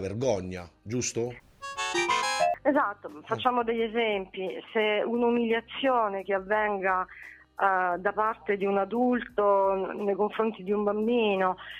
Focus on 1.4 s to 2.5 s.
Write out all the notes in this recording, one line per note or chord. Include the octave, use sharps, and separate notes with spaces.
C#5
F#4 A4 C#5
F4 G4 G#4 A#5 D7
F3 A3 B3 B5 C6 C7
C4 G#5
D#5 F5 E7